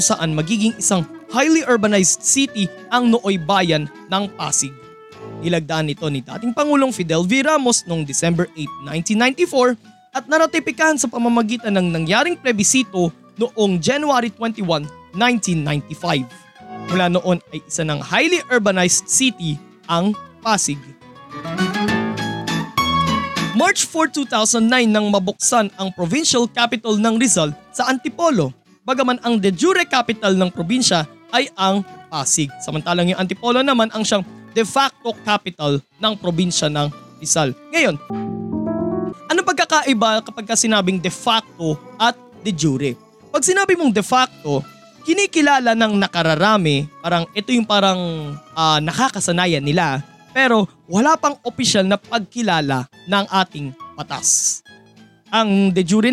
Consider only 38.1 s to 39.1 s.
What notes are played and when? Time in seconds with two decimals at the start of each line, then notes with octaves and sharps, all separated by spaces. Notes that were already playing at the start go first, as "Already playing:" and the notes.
Already playing: A2 G4
38.27 F3
38.52 A2 D#4
38.66 E4
38.78 F3 F4
38.91 F#4